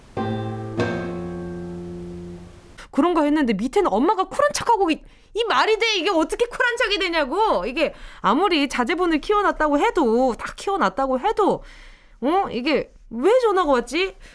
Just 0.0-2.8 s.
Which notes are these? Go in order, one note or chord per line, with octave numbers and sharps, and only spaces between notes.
A2 C4 G4 C5
F2 B3 D#4 F#4 C5 C#5